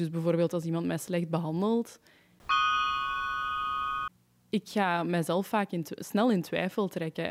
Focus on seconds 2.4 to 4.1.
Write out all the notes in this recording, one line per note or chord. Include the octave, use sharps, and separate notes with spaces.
C#6 D#6 F#6 D#7 G7